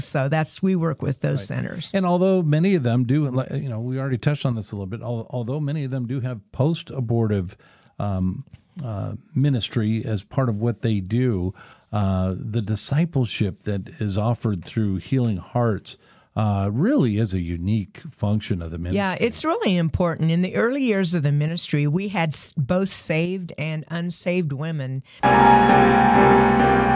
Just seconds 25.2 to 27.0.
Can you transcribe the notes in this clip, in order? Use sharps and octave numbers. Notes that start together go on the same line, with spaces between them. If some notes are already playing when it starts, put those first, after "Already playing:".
C#2 C3 G3 A#3 G#5
A#5
G#5
C#2 C3 G3 A#3 G5
C#2 C3 G3 A#3
C#2 C3 G3 A#3 G5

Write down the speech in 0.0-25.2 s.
So that's we work with those right. centers. And although many of them do, you know, we already touched on this a little bit. Although many of them do have post-abortive. Um, uh, ministry as part of what they do, uh, the discipleship that is offered through Healing Hearts uh, really is a unique function of the ministry. Yeah, it's really important. In the early years of the ministry, we had both saved and unsaved women